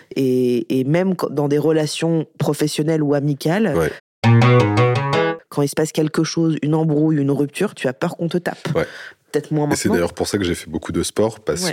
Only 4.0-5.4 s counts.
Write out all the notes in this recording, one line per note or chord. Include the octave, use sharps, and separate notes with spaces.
A#2
B2
G#2
B2
C#3
E3 G#3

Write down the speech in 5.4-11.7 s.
quand il se passe quelque chose, une embrouille, une rupture, tu as peur qu'on te tape. Ouais. Peut-être moins Et c'est d'ailleurs pour ça que j'ai fait beaucoup de sport, parce Ouais.